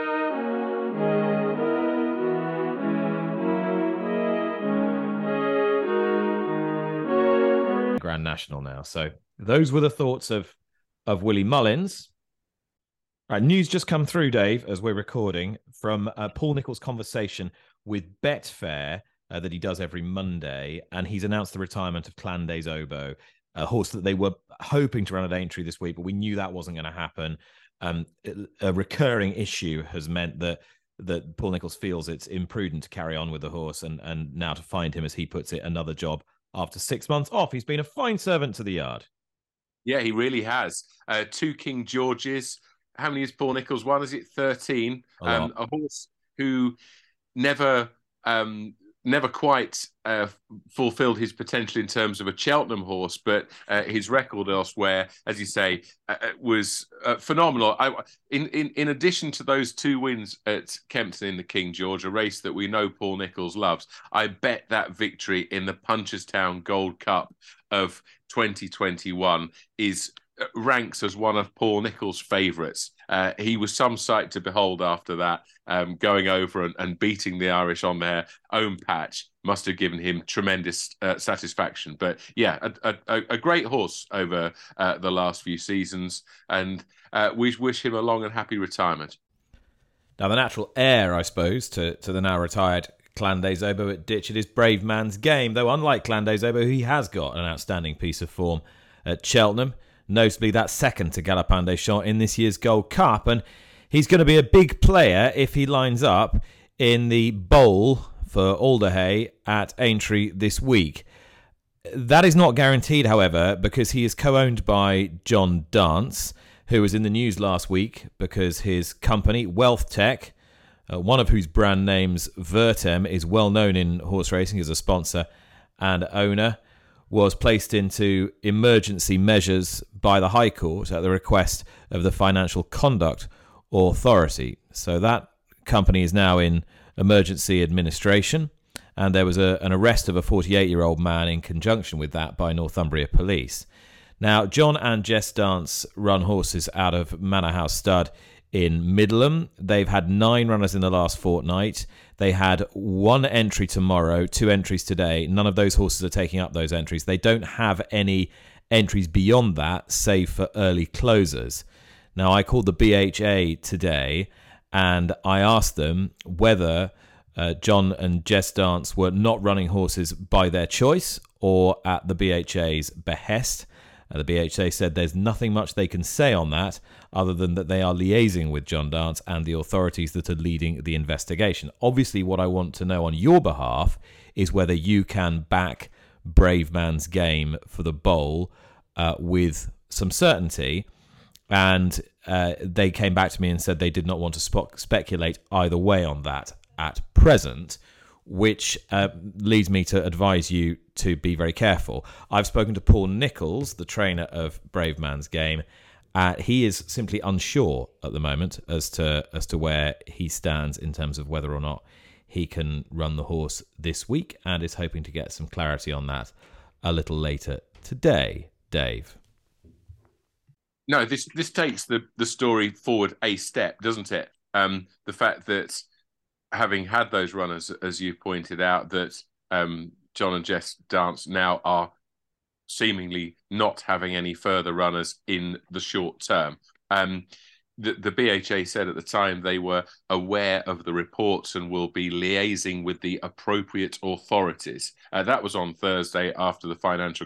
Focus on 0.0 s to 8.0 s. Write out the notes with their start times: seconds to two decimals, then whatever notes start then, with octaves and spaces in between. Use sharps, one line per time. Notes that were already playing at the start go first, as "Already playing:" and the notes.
Already playing: D#4 A#4 D#5
0.33 A#3 C#4 F#4
0.94 D#3 G#3 C#4 G#4 D#5
1.55 B3 E4 A#4 D#5
2.17 E3 B3 F#4
2.78 E3 G#3 C#4 E4
3.39 F#3 A#3 E4
4.00 A#3 E4 G#4 D#5
4.62 D#3 G#3 C#4
5.22 C#4 G#4 D#5
5.84 G#3 D#4 F#4 A#4
6.45 D#3 G#3 D#4
7.06 A#3 C#4 F#4 A#4 C#5
7.67 G#3 B3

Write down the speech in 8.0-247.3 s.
Grand National now. So those were the thoughts of of Willie Mullins. Right, news just come through, Dave, as we're recording from uh, Paul Nicholls' conversation with Betfair uh, that he does every Monday, and he's announced the retirement of Clan des Obeaux, a horse that they were hoping to run at Aintree this week, but we knew that wasn't going to happen. Um, a recurring issue has meant that that Paul Nicholls feels it's imprudent to carry on with the horse, and and now to find him, as he puts it, another job after six months off. He's been a fine servant to the yard. Yeah, he really has. Uh, two King Georges how many is Paul Nicholls? One is it thirteen? A, um, a horse who never um, never quite uh, fulfilled his potential in terms of a Cheltenham horse, but uh, his record elsewhere, as you say, uh, uh was uh, phenomenal. I, in, in in addition to those two wins at Kempton in the King George, a race that we know Paul Nicholls loves, I bet that victory in the Punchestown Gold Cup of 2021 is ranks as one of Paul Nicholls' favourites. Uh, he was some sight to behold after that, um, going over and, and, beating the Irish on their own patch must have given him tremendous uh, satisfaction. But yeah, a, a, a great horse over uh, the last few seasons, and uh, we wish him a long and happy retirement. Now, the natural heir, I suppose, to, to the now retired Clan des Obeaux at Ditch. It is Bravemansgame, though unlike Clan des Obeaux, he has got an outstanding piece of form at Cheltenham, notably that second to Galopin Des Champs in this year's Gold Cup. And he's going to be a big player if he lines up in the bowl for Alder Hey at Aintree this week. That is not guaranteed, however, because he is co owned by John Dance, who was in the news last week because his company, WealthTek, uh, one of whose brand names, Vertem, is well known in horse racing as a sponsor and owner, was placed into emergency measures by the High Court at the request of the Financial Conduct Authority. So that company is now in emergency administration and there was a, an arrest of a 48 year old man in conjunction with that by Northumbria Police. Now, John and Jess Dance run horses out of Manor House Stud in Middleham. They've had nine runners in the last fortnight. They had one entry tomorrow, two entries today. None of those horses are taking up those entries. They don't have any entries beyond that, save for early closers. Now, I called the BHA today and I asked them whether uh, John and Jess Dance were not running horses by their choice or at the BHA's behest. Uh, the BHA said there's nothing much they can say on that other than that they are liaising with John Dance and the authorities that are leading the investigation. Obviously, what I want to know on your behalf is whether you can back Bravemansgame for the bowl uh, with some certainty. And uh, they came back to me and said they did not want to spe- speculate either way on that at present, which uh, leads me to advise you to be very careful. I've spoken to Paul Nicholls, the trainer of Bravemansgame. Uh, he is simply unsure at the moment as to as to where he stands in terms of whether or not he can run the horse this week, and is hoping to get some clarity on that a little later today. Dave. No, this this takes the the story forward a step, doesn't it? Um, the fact that having had those runners, as you pointed out, that um, John and Jess Dance now are seemingly not having any further runners in the short term. Um, the, the, BHA said at the time they were aware of the reports and will be liaising with the appropriate authorities. Uh, that was on Thursday after the Financial